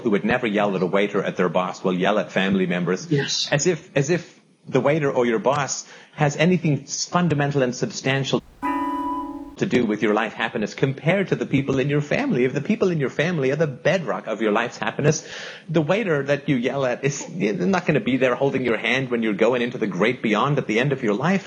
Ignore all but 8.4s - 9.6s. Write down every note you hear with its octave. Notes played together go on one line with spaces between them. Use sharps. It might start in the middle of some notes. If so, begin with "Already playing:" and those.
C#4 D4 E4 B5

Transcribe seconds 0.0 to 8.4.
who would never yell at a waiter at their boss will yell at family members, yes, as if as if the waiter or your boss has anything fundamental and substantial